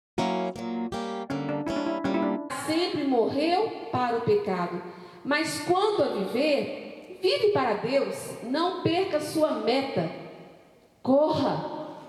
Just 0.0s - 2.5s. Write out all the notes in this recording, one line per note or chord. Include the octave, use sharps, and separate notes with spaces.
F#3 A#3 C#4 E4 F#4 A#4
A#2 F#3 A#3
G3 A#3 C#4 G4
G2 D3 G3 A#3 C#4
D4
G3 A#3 C#4 E4
D4
E4
A#2 G3 A#3 C#4
E4
D4